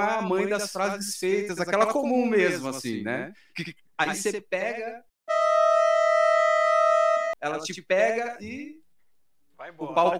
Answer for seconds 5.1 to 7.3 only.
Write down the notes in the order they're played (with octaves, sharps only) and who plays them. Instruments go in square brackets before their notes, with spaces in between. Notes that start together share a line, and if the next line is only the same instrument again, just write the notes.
[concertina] D#5 E5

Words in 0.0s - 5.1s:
é a mãe das frases feitas, aquela comum mesmo, assim, né? Que, aí você pega,